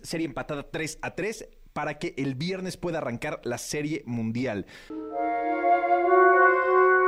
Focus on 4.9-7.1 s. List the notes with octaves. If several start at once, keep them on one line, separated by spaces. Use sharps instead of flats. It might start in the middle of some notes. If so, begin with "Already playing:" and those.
Already playing: D#4 A4
A#4 C#5 F5
F4
F4
F#4
C5
F#4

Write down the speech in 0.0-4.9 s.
Serie empatada 3 a 3 para que el viernes pueda arrancar la Serie Mundial.